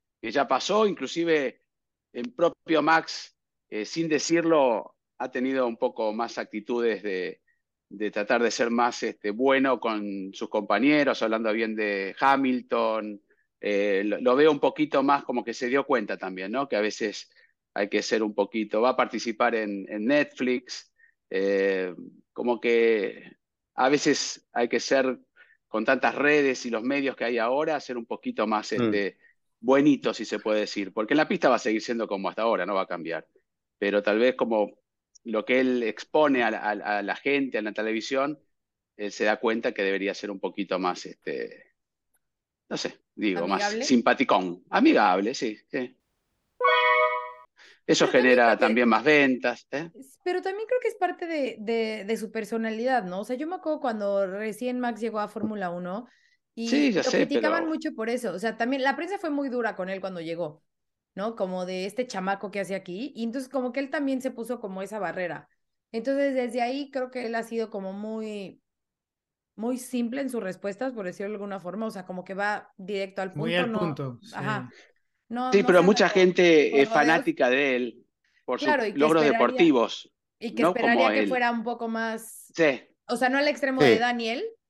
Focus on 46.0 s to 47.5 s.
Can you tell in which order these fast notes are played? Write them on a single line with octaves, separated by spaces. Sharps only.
B4 C#6 D#5 B5